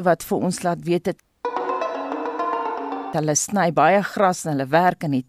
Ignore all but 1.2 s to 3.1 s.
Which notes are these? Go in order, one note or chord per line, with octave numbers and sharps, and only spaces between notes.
B4
F#3
C5
E5
C#4
D#3
B4
F4
A#4
A4
C#3
G4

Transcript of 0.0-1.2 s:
wat vir ons laat weet dat